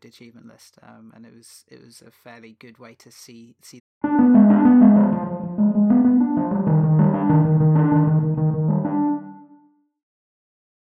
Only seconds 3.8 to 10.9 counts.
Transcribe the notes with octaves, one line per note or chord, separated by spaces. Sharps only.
D4
B3
G#3
D4
B3
G#3
F3
F3
F3
F3
G#3
G#3
B3
B3
D4
F3
G3
D#3
D#3
G3
D4
D#3
D#3
D#3
D4
D#3
D#3
D#3
D#3
D#3
G3
D4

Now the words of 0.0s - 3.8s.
achievement list, um, and it was it was a fairly good way to see see